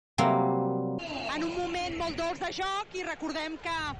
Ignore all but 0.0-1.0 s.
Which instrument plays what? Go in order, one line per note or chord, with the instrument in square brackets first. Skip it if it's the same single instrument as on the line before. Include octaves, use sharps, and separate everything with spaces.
[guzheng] C3 F#3 G3 A#3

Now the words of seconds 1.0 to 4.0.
en un moment molt dolç de joc i recordem que